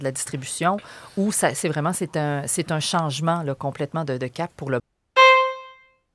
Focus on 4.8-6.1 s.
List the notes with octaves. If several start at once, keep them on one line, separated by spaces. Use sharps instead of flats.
C5